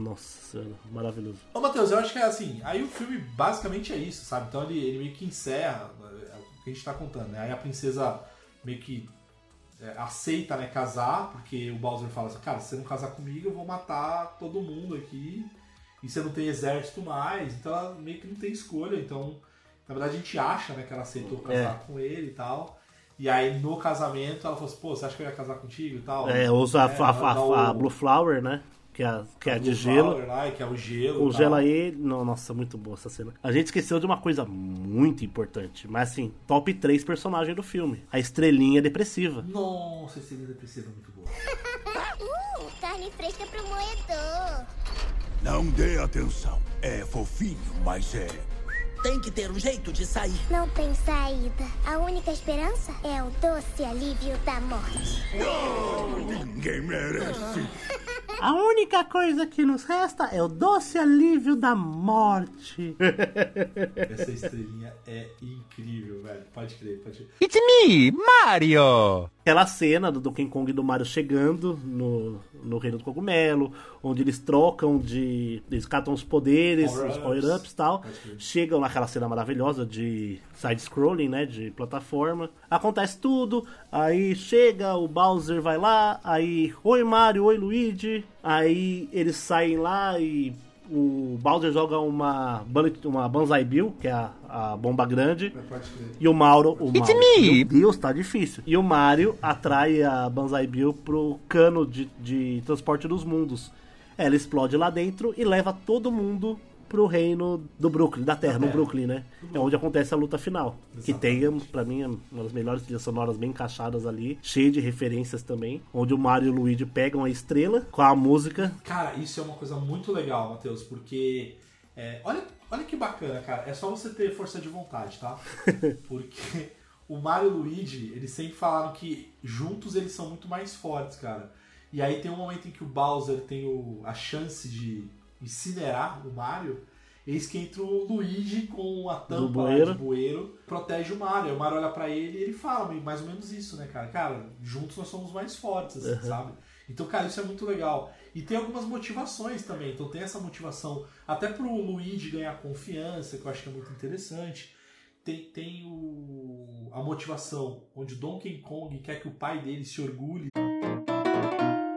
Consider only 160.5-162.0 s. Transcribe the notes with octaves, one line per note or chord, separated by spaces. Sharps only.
B1 D#4
A#2 F3 G#3
B1 D4 E4
E4 F#4
A#2 F3 G#3
D4 E4
F#4
B2 D#4 F4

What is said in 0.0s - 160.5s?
Nossa senhora, maravilhoso. Ô, Matheus, eu acho que é assim. Aí o filme basicamente é isso, sabe? Então ele, ele meio que encerra é, o que a gente tá contando, né? Aí a princesa meio que é, aceita, né, casar, porque o Bowser fala assim: cara, se você não casar comigo, eu vou matar todo mundo aqui. E você não tem exército mais. Então ela meio que não tem escolha. Então, na verdade, a gente acha, né, que ela aceitou casar com ele e tal. E aí no casamento ela falou assim: pô, você acha que eu ia casar contigo e tal? É, usa a, É, a- a- o- a Blue Flower, né? Que é, a- que é a de gelo. Que é o gelo. Congela tal. ele. No- Nossa, muito boa essa cena. A gente esqueceu de uma coisa muito importante. Mas assim, top 3 personagem do filme. A estrelinha depressiva. Nossa, esse depressivo é muito boa. Uh, carne fresca pro moedor. Não dê atenção. É fofinho, mas é. Tem que ter um jeito de sair. Não tem saída. A única esperança é o doce alívio da morte. Ninguém merece. A única coisa que nos resta é o doce alívio da morte. Essa estrelinha é incrível, velho. Pode crer, pode crer. It's me, Mario! Aquela cena do Donkey Kong e do Mario chegando no, no Reino do Cogumelo, onde eles trocam de. Eles catam os poderes, Power-ups. os power-ups e tal. Chegam naquela cena maravilhosa de side-scrolling, né? De plataforma. Acontece tudo. Aí chega, o Bowser vai lá. Aí, oi Mario, oi Luigi. Aí eles saem lá e. O Bowser joga uma, bullet- uma Banzai Bill, que é a, a bomba grande. Crer. E o Mauro, o It's Mauro, me! meu Deus, tá difícil. E o Mario atrai a Banzai Bill pro cano de, de transporte dos mundos. Ela explode lá dentro e leva todo mundo pro reino do Brooklyn, da Terra, no Terra. Brooklyn, né? É onde acontece a luta final. Que tem, pra mim, uma das melhores trilhas sonoras bem encaixadas ali, cheia de referências também. Onde o Mario e o Luigi pegam a estrela com a música. Cara, isso é uma coisa muito legal, Matheus, porque. é, olha, olha que bacana, cara. É só você ter força de vontade, tá? Porque o Mario e o Luigi, eles sempre falaram que juntos eles são muito mais fortes, cara. E aí tem um momento em que o Bowser tem o- a chance de incinerar o Mario. Eis que entra o Luigi com a tampa lá bueiro. de bueiro, protege o Mario. Aí o Mario olha pra ele e ele fala mais ou menos isso, né, cara? Cara, juntos nós somos mais fortes, assim, Uhum. sabe? Então, cara, isso é muito legal. E tem algumas motivações também. Então tem essa motivação até pro Luigi ganhar confiança, que eu acho que é muito interessante. Tem, tem o, a motivação onde Donkey Kong quer que o pai dele se orgulhe